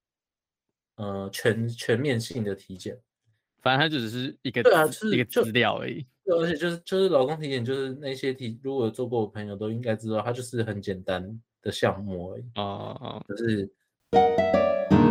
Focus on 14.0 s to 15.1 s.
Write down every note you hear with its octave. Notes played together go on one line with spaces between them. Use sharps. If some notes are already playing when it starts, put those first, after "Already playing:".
A#4 D#5 F#5
E5
C#5 D5
A#2 D3 D#3 G#3 D#4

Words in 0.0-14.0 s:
呃全全面性的体检，反正它就只是一个对啊，就是一个资料而已。而且就是就是劳工体检，就是那些体，如果做过的朋友都应该知道，它就是很简单的项目而已。哦哦，就是